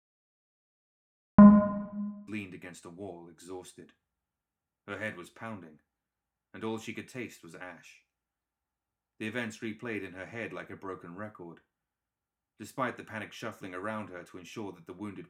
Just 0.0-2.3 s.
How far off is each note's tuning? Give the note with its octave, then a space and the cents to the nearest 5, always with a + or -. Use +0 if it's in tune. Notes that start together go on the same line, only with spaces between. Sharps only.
G#3 -20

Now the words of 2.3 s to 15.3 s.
leaned against a wall, exhausted. Her head was pounding, and all she could taste was ash. The events replayed in her head like a broken record. Despite the panic shuffling around her to ensure that the wounded